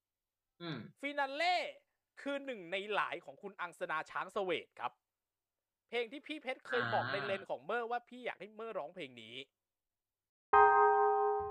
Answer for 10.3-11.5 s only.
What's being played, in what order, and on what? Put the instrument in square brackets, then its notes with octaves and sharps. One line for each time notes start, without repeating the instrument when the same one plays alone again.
[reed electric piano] G#4 G5 A#5 C6 D#6 G6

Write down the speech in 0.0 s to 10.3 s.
อืม finale คือหนึ่งในหลายของคุณอังสนาช้างเสวตครับเพลงที่พี่เพชรเคยบอกอ่าในเลนของเมอร์ว่าพี่อยากให้เมอร์ร้องเพลงนี้